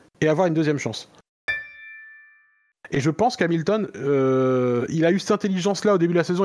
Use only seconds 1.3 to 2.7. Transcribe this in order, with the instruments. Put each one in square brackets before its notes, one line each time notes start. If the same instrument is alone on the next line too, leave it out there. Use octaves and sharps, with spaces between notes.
[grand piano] A6 D7